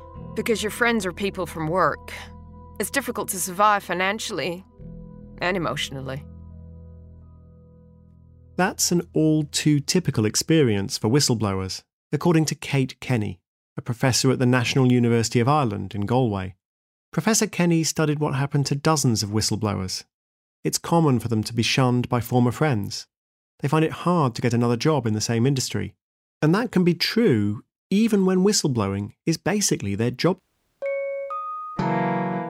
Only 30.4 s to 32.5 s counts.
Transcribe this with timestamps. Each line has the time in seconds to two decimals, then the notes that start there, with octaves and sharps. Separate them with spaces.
30.82 C#5 C#7
31.30 D#6
31.79 C#3 E3 F#3 A#3 A5 A#5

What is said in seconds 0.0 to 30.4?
because your friends are people from work. It's difficult to survive financially and emotionally. That's an all too typical experience for whistleblowers, according to Kate Kenny, a professor at the National University of Ireland in Galway. Professor Kenny studied what happened to dozens of whistleblowers. It's common for them to be shunned by former friends. They find it hard to get another job in the same industry. And that can be true even when whistleblowing is basically their job